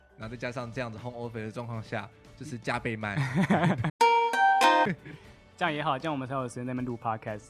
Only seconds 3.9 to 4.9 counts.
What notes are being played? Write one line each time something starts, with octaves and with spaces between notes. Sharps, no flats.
A#4
G5
D#4 F4 C5